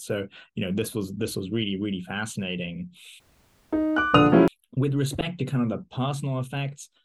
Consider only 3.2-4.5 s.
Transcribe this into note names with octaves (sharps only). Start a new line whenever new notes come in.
D#4
D6 F#6
A#1 D3 D4 A4 D#6 F7
F3 F#3 G#3 C#4 E4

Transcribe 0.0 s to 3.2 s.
So, you know, this was this was really, really fascinating.